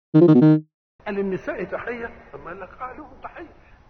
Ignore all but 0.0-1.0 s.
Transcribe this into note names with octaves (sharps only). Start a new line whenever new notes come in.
D#3
F3
D#3
B2
D#3